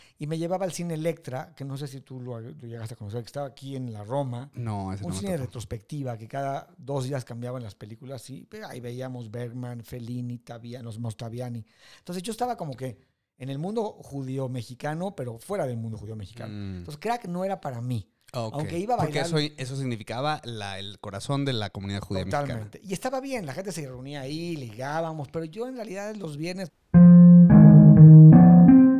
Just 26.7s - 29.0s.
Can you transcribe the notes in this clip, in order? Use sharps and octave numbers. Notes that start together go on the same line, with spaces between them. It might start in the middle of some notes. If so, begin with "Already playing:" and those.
F3
D3 D#3 G#3
D#3
F3 B3 C#4
C4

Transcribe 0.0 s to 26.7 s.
y me llevaba al cine Electra, que no sé si tú lo, lo llegaste a conocer, que estaba aquí en la Roma. No, ese Un no cine de retrospectiva, que cada dos días cambiaban las películas, y ahí veíamos Bergman, Fellini, Taviani, los Mostaviani. Entonces yo estaba como que en el mundo judío mexicano, pero fuera del mundo judío mexicano. Mm. Entonces crack no era para mí. Aunque iba a Porque eso, eso significaba la- el corazón de la comunidad judía mexicana. Totalmente. Y estaba bien, la gente se reunía ahí, ligábamos, pero yo en realidad los viernes